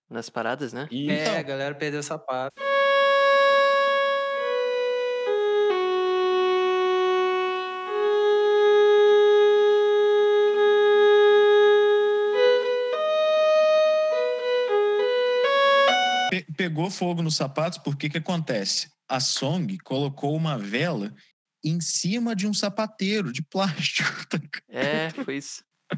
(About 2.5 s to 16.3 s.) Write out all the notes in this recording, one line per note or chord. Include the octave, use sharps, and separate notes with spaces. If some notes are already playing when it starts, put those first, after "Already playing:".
C#5
B4
G#4
F#4
G#4
G#4
B4
B4
D#5
B4
B4
G#4
B4
C#5
F#5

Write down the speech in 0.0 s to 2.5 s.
nas paradas, né? E É, Então- a galera perdeu o sapato.